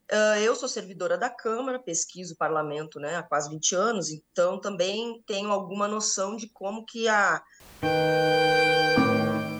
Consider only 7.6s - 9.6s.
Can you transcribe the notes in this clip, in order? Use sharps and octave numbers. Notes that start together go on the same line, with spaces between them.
D#3 B4 G5
A2 D6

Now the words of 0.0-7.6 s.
eu sou servidora da Câmara, pesquiso o parlamento, né, há quase 20 anos, então também tenho alguma noção de como que a,